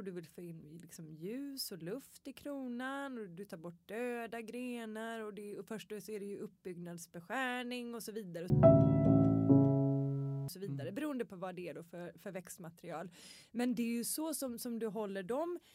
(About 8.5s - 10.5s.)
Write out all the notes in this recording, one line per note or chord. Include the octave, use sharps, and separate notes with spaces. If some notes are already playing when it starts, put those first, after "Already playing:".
Already playing: E1 D2
A1 E5
A1
C#3